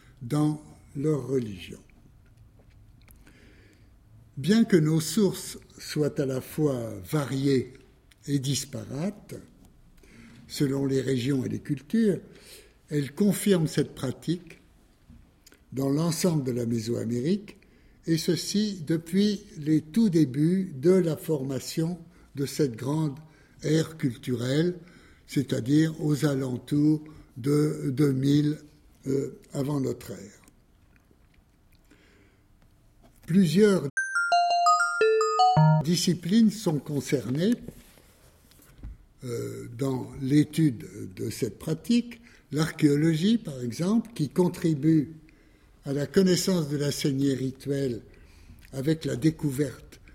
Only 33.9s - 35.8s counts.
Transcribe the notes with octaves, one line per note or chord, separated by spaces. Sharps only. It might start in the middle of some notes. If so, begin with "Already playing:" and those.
G6
F6
F5
F5
D#6
F6
A4
D#6
F#5
D#3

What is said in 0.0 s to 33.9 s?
dans leur religion. Bien que nos sources soient à la fois variées et disparates, selon les régions et les cultures, elle confirme cette pratique dans l'ensemble de la Mésoamérique, et ceci depuis les tout débuts de la formation de cette grande ère culturelle, c'est-à-dire aux alentours de 2000 euh, avant notre ère. Plusieurs